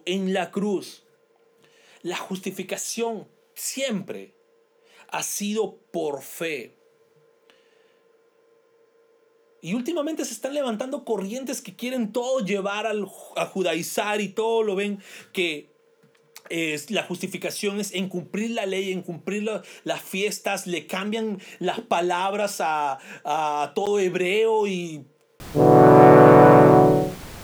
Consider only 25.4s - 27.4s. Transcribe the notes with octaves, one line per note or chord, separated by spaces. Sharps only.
B2 D3 E3 F#3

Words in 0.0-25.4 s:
en la cruz. La justificación siempre ha sido por fe. Y últimamente se están levantando corrientes que quieren todo llevar al, a judaizar y todo lo ven que es, la justificación es en cumplir la ley, en cumplir las fiestas, le cambian las palabras a, a todo hebreo y